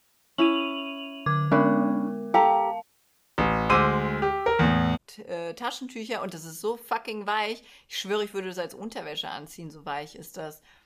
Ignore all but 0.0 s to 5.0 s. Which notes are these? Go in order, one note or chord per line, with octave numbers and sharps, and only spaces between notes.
C#4 E4 D#7 F7 F#7
D3 D6 G#6
G#3 B3 C#4 D4 A#4 B5
G4 A4 F5 A5 A#5
A1
D2 G#3 C5 D6 E6 D#7
G4
A#4
E2 A2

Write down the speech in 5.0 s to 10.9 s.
äh, Taschentücher und das ist so fucking weich. Ich schwöre, ich würde das als Unterwäsche anziehen, so weich ist das.